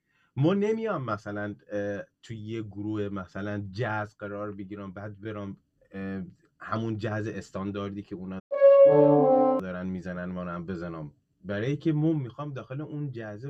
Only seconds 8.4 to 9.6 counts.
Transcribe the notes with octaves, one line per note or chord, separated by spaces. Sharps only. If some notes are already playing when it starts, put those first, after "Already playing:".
C#5
D3
C4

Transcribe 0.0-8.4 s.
ما نمیام مثلا توی یه گروه مثلا جاز قرار بگیرم بعد برم همون جاز استانداردی که اونا